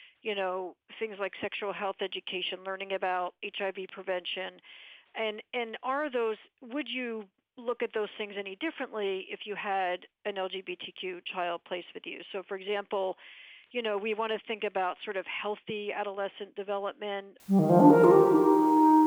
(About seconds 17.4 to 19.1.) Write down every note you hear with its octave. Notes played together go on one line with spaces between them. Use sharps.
G3
D#3
F3
D4
A#4
F4
G4
D#4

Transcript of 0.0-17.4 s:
you know, things like sexual health education, learning about HIV prevention. And and are those would you look at those things any differently if you had an LGBTQ child placed with you? So for example, you know, we want to think about sort of healthy adolescent development.